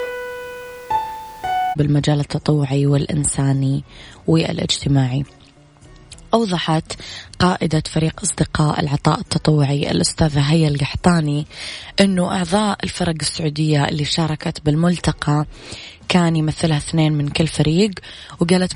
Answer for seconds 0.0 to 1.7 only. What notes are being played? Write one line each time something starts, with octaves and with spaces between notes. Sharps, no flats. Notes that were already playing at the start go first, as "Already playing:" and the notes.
Already playing: B4
A5
F#5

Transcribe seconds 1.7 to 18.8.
بالمجال التطوعي والإنساني والإجتماعي. أوضحت قائدة فريق أصدقاء العطاء التطوعي الأستاذة هيا القحطاني أنه أعضاء الفرق السعودية اللي شاركت بالملتقى كان يمثلها اثنين من كل فريق وقالت